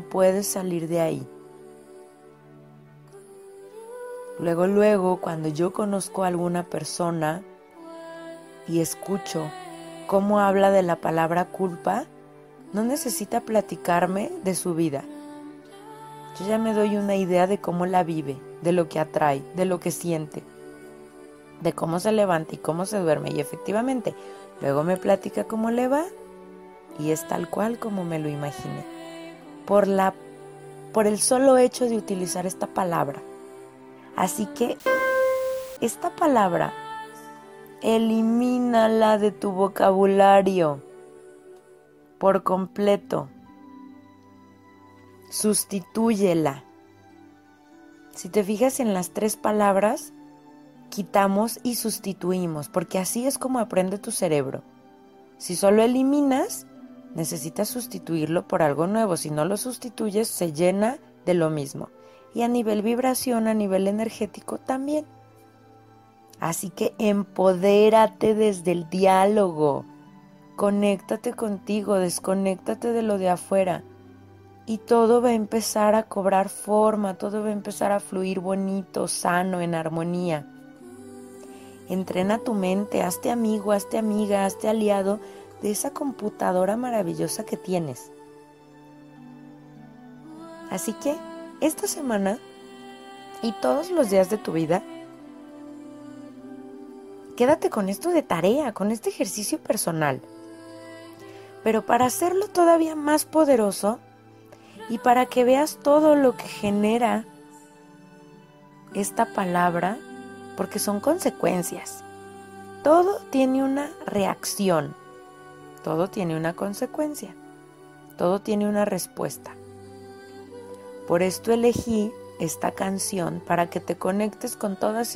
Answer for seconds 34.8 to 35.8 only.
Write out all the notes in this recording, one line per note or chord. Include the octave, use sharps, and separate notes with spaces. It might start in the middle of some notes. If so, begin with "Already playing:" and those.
C5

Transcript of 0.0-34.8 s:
puedes salir de ahí. Luego, luego, cuando yo conozco a alguna persona y escucho cómo habla de la palabra culpa, no necesita platicarme de su vida. Yo ya me doy una idea de cómo la vive, de lo que atrae, de lo que siente, de cómo se levanta y cómo se duerme. Y efectivamente, luego me platica cómo le va y es tal cual como me lo imaginé. Por, la, por el solo hecho de utilizar esta palabra. Así que